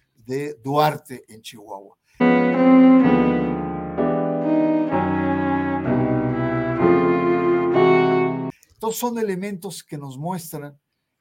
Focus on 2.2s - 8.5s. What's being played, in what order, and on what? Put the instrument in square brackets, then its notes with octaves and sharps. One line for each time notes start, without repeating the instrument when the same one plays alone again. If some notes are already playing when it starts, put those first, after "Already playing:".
Already playing: [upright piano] F3 G#3 C#4 [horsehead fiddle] B3
[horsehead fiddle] C4
[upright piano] D#2 D3 F3 G#3 [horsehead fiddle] B3
[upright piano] E3 G#3 B3 D4 G4
[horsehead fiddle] D#4
[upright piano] F#2 D#3 F#3 [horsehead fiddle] C#4
[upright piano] C2 B2 G3 [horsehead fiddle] D#4
[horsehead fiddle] E4
[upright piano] F2 C#3 F3 A3 [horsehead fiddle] F4
[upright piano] C3 E3 G#3 [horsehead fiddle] F#4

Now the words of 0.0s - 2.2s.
de Duarte en Chihuahua.